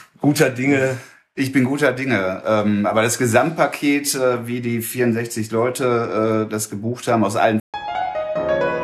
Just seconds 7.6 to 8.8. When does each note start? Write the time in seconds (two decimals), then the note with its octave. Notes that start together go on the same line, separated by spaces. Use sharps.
7.74 G#5
7.88 F5
7.95 F#5
8.15 D#5
8.35 D#2 C#3 F3 D#5
8.49 C#5
8.61 B4